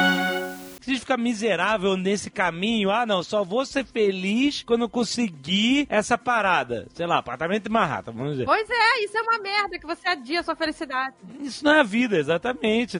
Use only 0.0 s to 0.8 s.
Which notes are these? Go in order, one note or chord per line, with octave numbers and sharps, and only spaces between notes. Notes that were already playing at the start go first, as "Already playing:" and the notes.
Already playing: F#3 C#4 F#5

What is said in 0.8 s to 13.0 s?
Se a gente ficar miserável nesse caminho, ah, não, só vou ser feliz quando eu conseguir essa parada. Sei lá, apartamento em Manhattan, vamos Pois é, isso é uma merda que você adia a sua felicidade. Isso não é a vida, exatamente.